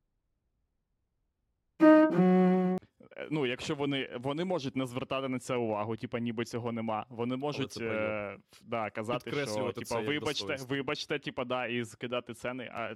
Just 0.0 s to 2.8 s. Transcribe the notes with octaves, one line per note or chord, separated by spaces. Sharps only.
D#4
F#3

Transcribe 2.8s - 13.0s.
Е, Ну, якщо вони вони можуть не звертати на це увагу, типа ніби цього нема. Вони можуть е, да, казати, що типа, вибачте, вибачте, типа, да, і скидати ціни, а